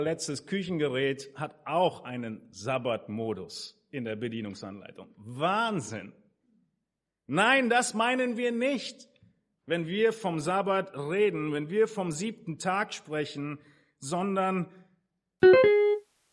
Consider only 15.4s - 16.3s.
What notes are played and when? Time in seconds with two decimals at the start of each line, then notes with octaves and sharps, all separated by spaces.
15.43 F#4
15.53 C5
15.64 G#4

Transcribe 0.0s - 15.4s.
letztes Küchengerät hat auch einen Sabbatmodus in der Bedienungsanleitung. Wahnsinn! Nein, das meinen wir nicht, wenn wir vom Sabbat reden, wenn wir vom siebten Tag sprechen, sondern,